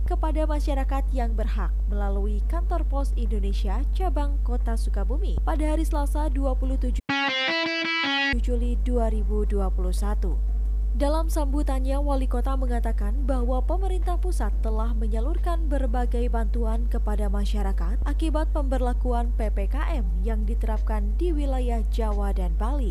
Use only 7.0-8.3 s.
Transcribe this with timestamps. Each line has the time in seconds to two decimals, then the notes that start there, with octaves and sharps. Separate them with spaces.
7.10 C#4
7.29 C4
7.48 E4
7.66 E4
7.85 E4
8.04 C#4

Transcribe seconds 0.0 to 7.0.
kepada masyarakat yang berhak melalui Kantor Pos Indonesia cabang Kota Sukabumi pada hari Selasa 27